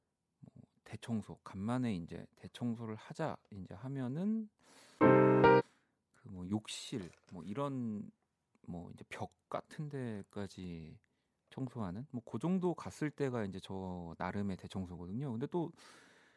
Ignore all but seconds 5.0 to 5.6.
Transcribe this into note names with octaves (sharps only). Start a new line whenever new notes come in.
C3 G3 C4 D#4 A4 C5
G4 A#4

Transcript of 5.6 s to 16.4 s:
그 뭐 욕실 뭐 이런 뭐 이제 벽 같은 데까지 청소하는 뭐 그 정도 갔을 때가 이제 저 나름의 대청소거든요. 근데 또